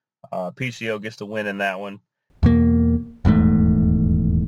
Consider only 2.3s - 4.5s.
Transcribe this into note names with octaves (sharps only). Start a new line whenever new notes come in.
E2 B2 A#3
D#1 E2 G#2 A3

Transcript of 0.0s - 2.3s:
Uh, PCO gets the win in that one.